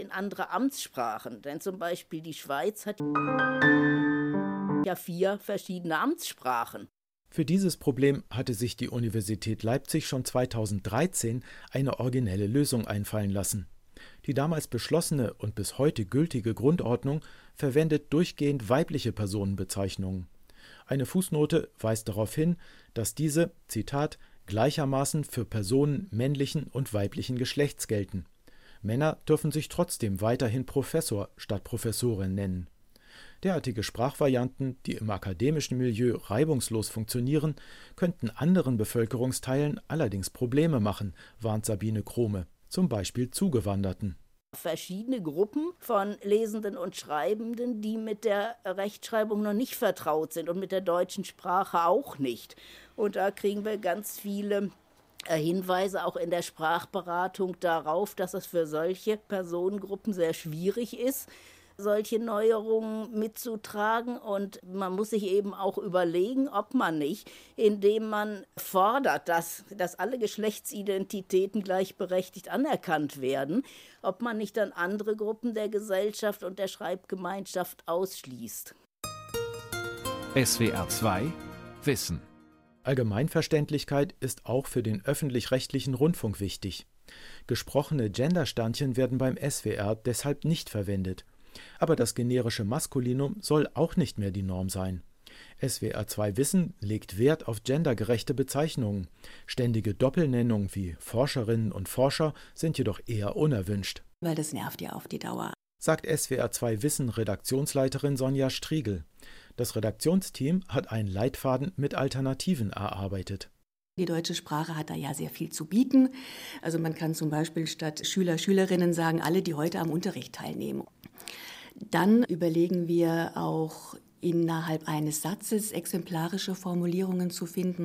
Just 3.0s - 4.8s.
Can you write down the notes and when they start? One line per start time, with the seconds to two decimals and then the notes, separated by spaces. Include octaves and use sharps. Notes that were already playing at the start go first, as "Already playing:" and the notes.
Already playing: D3
3.15 D#6
3.27 C4
3.39 G6
3.62 D3 A6
3.98 D3
4.33 G3
4.69 D3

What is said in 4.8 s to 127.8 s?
ja vier verschiedene Amtssprachen. Für dieses Problem hatte sich die Universität Leipzig schon 2013 eine originelle Lösung einfallen lassen. Die damals beschlossene und bis heute gültige Grundordnung verwendet durchgehend weibliche Personenbezeichnungen. Eine Fußnote weist darauf hin, dass diese, Zitat, gleichermaßen für Personen männlichen und weiblichen Geschlechts gelten. Männer dürfen sich trotzdem weiterhin Professor statt Professorin nennen. Derartige Sprachvarianten, die im akademischen Milieu reibungslos funktionieren, könnten anderen Bevölkerungsteilen allerdings Probleme machen, warnt Sabine Krome, zum Beispiel Zugewanderten verschiedene Gruppen von Lesenden und Schreibenden, die mit der Rechtschreibung noch nicht vertraut sind und mit der deutschen Sprache auch nicht. Und da kriegen wir ganz viele äh, Hinweise auch in der Sprachberatung darauf, dass es für solche Personengruppen sehr schwierig ist, solche Neuerungen mitzutragen. Und man muss sich eben auch überlegen, ob man nicht, indem man fordert, dass, dass alle Geschlechtsidentitäten gleichberechtigt anerkannt werden, ob man nicht dann andere Gruppen der Gesellschaft und der Schreibgemeinschaft ausschließt. SWR 2 Wissen Allgemeinverständlichkeit ist auch für den öffentlich-rechtlichen Rundfunk wichtig. Gesprochene Gendersternchen werden beim SWR deshalb nicht verwendet. Aber das generische Maskulinum soll auch nicht mehr die Norm sein. SWR 2 Wissen legt Wert auf gendergerechte Bezeichnungen. Ständige Doppelnennungen wie Forscherinnen und Forscher sind jedoch eher unerwünscht. Weil das nervt ja auf die Dauer. Sagt SWR 2 Wissen Redaktionsleiterin Sonja Striegel. Das Redaktionsteam hat einen Leitfaden mit Alternativen erarbeitet. Die deutsche Sprache hat da ja sehr viel zu bieten. Also man kann zum Beispiel statt Schüler, Schülerinnen sagen, alle, die heute am Unterricht teilnehmen. Dann überlegen wir auch innerhalb eines Satzes exemplarische Formulierungen zu finden.